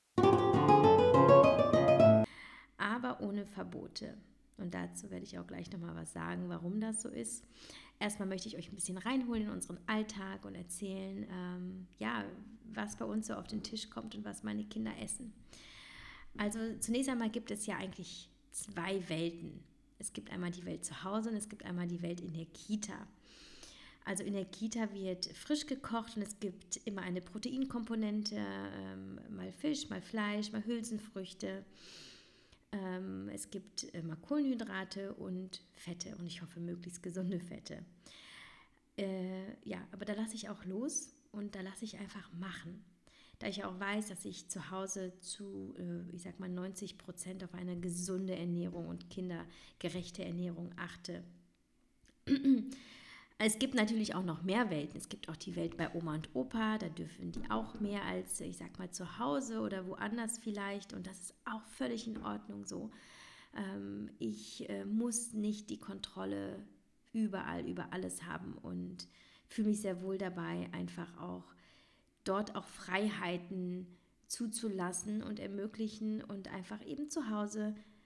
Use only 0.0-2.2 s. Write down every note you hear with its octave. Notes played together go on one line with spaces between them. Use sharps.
F#4
F2 G4
F#4
G4
D3 F3 F#4
G#4
F#2 A4
B4
C#3 F3 C5
C#5
E2 D#5
D5
C#3 F3 D#5
D#5
A2 E5